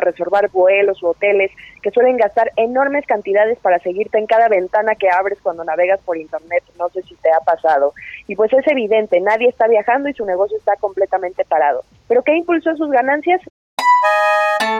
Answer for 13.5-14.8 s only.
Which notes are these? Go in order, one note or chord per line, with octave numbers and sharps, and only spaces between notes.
B5
D#5 G#5
A3 A5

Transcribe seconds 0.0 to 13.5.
reservar vuelos u hoteles, que suelen gastar enormes cantidades para seguirte en cada ventana que abres cuando navegas por Internet, no sé si te ha pasado. Y pues es evidente, nadie está viajando y su negocio está completamente parado. ¿Pero qué impulsó sus ganancias?